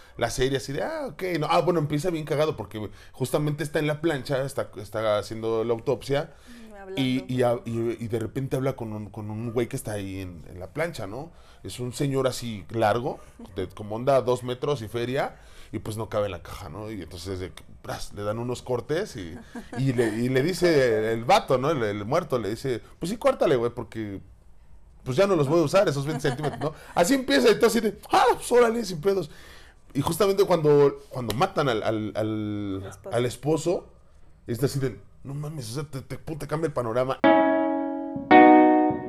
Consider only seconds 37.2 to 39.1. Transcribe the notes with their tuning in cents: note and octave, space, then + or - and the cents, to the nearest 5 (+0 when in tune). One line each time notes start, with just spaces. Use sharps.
C#4 +0 E4 -40
B3 +0 D#4 -20 F#4 +0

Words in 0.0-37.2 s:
la serie así de, ah, ok. No, ah, bueno, empieza bien cagado porque justamente está en la plancha, está, está haciendo la autopsia. Hablando. Y, y, a- y- y de repente habla con un, con un güey que está ahí en, en la plancha, ¿no? Es un señor así largo, de, como onda dos metros y feria, y pues no cabe en la caja, ¿no? Y entonces de, pras, le dan unos cortes y, y, le, y le dice el vato, ¿no? El, el muerto le dice, pues sí, córtale, güey, porque pues ya no los voy a usar, esos 20 centímetros, ¿no? Así empieza, y todo así de, ah, pues órale, sin pedos. Y justamente cuando, cuando matan al, al, al, Esposo. al esposo, está así de, no mames, o sea, te, te, puta, cambia el panorama.